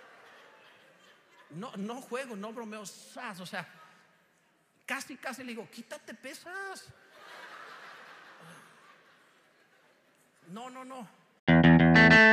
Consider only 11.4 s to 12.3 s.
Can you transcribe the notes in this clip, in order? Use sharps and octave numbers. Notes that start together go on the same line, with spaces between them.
E2
E2
E2
A3
A3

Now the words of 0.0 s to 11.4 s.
No, no juego, no bromeo, o sea, casi, casi le digo, quítate pesas. No, no, no.